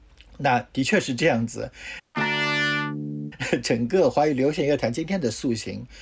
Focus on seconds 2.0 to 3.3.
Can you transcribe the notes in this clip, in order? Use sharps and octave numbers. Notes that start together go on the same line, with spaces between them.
D2 D4 A#5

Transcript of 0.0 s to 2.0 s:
那的确是这样子，